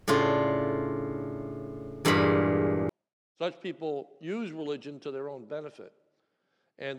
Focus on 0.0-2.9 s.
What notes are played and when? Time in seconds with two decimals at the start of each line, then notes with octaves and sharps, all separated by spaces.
0.08 A2 C#3 D4 F4
2.05 E2 G2 A#2 G#3 B5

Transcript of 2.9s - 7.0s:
Such people use religion to their own benefit and